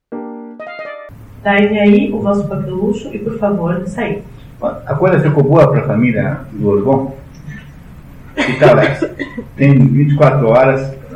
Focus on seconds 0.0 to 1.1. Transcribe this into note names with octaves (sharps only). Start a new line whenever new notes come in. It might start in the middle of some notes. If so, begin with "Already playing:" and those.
A#3 D4 G4
D#5
F5
D#5
D5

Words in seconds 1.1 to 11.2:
Dai-me aí o vosso papelucho e, por favor, saí. A coisa ficou boa para a família do Orgon? Que tal essa? Tem 24 horas